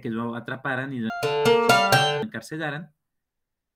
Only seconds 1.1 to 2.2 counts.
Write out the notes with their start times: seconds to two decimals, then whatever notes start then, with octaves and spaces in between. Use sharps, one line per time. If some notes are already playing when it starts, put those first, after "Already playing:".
Already playing: F5
1.23 D3
1.46 A#3
1.69 G3 F5
1.92 D3 G5